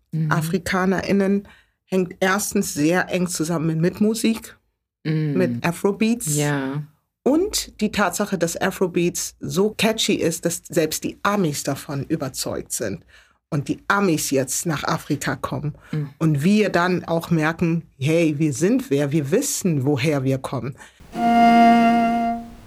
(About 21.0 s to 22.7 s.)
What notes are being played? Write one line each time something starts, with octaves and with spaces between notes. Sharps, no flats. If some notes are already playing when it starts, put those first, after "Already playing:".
A#3 F5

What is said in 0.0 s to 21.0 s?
AfrikanerInnen, hängt erstens sehr eng zusammen mit Musik, Mhm. mit Afrobeats. Ja. Und die Tatsache, dass Afrobeats so catchy ist, dass selbst die Amis davon überzeugt sind. Und die Amis jetzt nach Afrika kommen. Und wir dann auch merken, hey, wir sind wer, wir wissen, woher wir kommen.